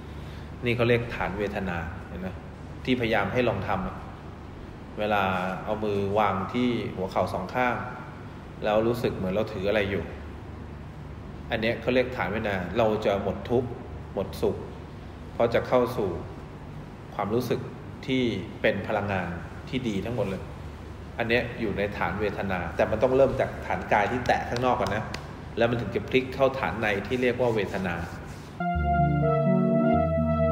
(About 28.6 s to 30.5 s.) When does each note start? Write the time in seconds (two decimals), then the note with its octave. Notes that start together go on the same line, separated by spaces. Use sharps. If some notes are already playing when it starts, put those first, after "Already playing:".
Already playing: F3 F5
28.75 D2
28.99 D3
29.22 A#3 E5
29.46 F#3
29.70 D#3
29.84 F5
29.93 E2 E5
30.17 A#3
30.29 E5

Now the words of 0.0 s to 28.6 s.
นี่เขาเรียกฐานเวทนาเห็นไหมที่พยายามให้ลองทำเวลาเอามือวางที่หัวเข่าสองข้างแล้วรู้สึกเหมือนเราถืออะไรอยู่อันนี้เขาเรียกฐานเวทนา เราจะหมดทุกข์หมดสุขเพราะจะเข้าสู่ความรู้สึกที่เป็นพลังงานที่ดีทั้งหมดเลยอันนี้อยู่ในฐานเวทนา แต่มันต้องเริ่มจากฐานกายที่แตะข้างนอกก่อนนะแล้วมันถึงจะพลิกเข้าฐานในที่เรียกว่าเวทนา